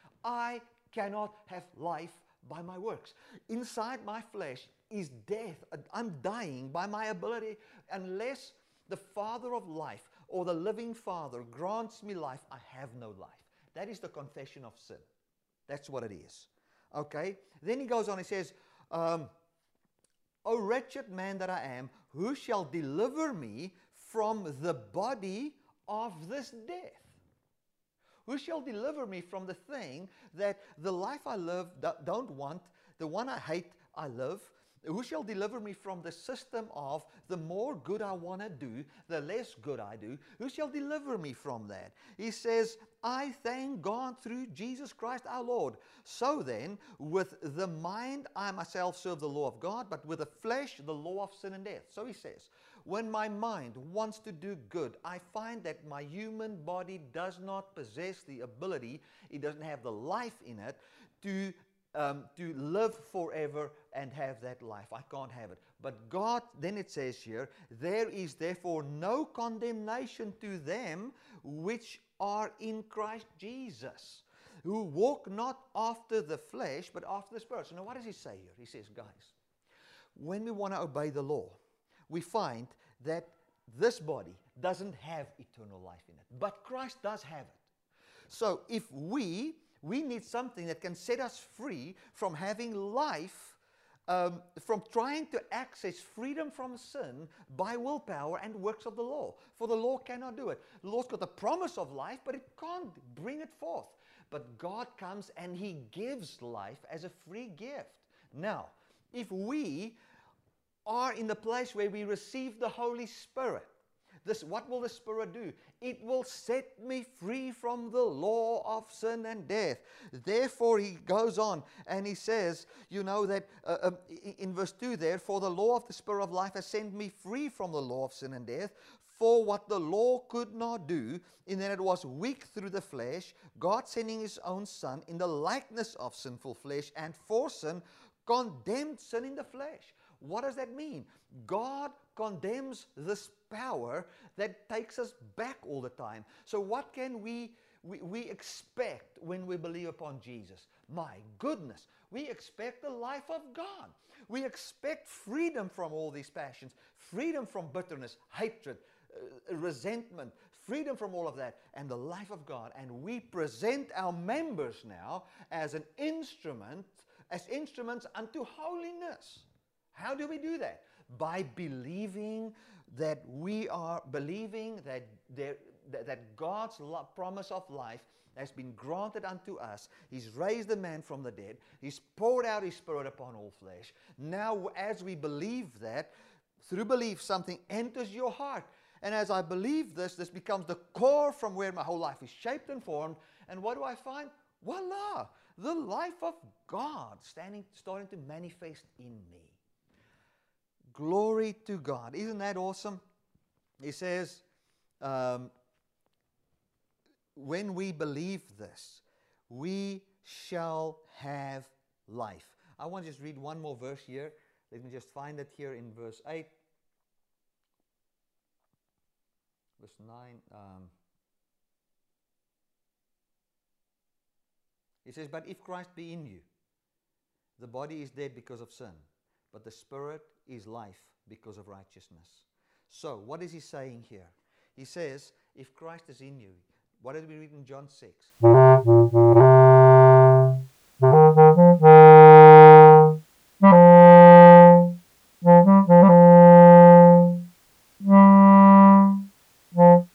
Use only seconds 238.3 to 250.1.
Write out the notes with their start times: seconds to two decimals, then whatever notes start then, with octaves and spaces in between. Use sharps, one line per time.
238.43 A#2
238.54 C3
238.83 A#2
239.11 A#2
239.34 A#2
239.40 C3
241.02 C3
241.13 D#3
241.34 D#3
241.56 F3
241.78 D#3
243.62 G3
243.72 F3
245.44 F3
245.65 G3
245.86 F3
246.02 G3
246.09 F3
248.03 G3
249.74 F3